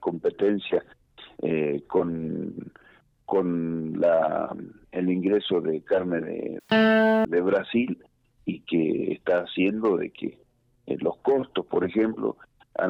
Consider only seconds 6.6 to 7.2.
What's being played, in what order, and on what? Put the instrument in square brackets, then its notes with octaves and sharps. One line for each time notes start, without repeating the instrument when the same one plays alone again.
[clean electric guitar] A3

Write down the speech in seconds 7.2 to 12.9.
de Brasil que está haciendo de que eh, los costos, por ejemplo, han